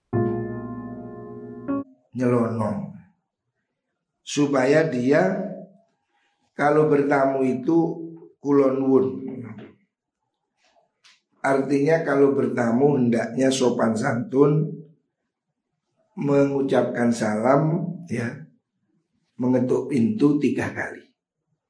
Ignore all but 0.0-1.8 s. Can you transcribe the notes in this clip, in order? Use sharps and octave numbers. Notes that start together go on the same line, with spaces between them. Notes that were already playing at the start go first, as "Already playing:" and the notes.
B1 A#2 G#3 F4
C#4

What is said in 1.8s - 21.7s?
nyelonong. Supaya dia Kalau bertamu itu kulonwun Artinya kalau bertamu hendaknya sopan santun Mengucapkan salam ya mengetuk pintu tiga kali.